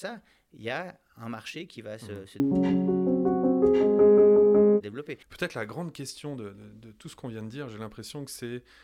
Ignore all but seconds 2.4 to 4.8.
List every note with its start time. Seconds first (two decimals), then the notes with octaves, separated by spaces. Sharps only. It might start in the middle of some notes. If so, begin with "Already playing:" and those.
Already playing: C#3
2.51 F#3
2.70 F#3
2.88 F#4
3.06 C4
3.25 F#4
3.43 C4
3.62 G#4
3.80 G#3
3.99 G#3
4.17 G#3
4.36 G#3
4.54 G#3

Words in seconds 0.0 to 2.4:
ça, il y a un marché qui va se, mmh.